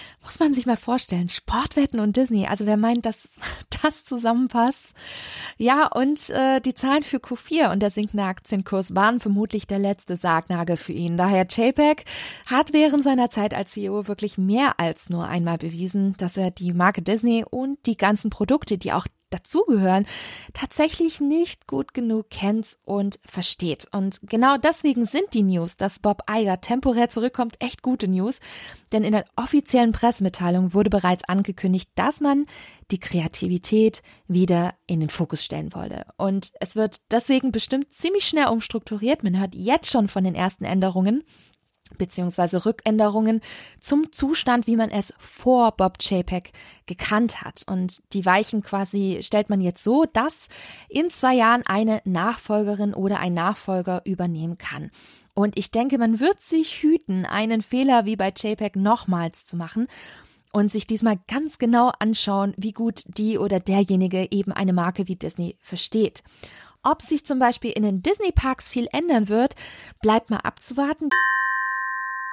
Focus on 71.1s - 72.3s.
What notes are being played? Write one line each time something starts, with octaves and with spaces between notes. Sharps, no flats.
C6 G6 A6 A#6